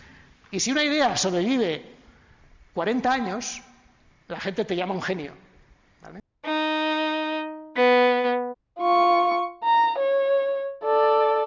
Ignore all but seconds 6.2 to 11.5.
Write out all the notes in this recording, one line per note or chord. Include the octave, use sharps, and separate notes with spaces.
D#4
B3
F4 C#6
A#5
C#5
A4 D5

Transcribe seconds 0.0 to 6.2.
Y si una idea sobrevive 40 años, la gente te llama un genio.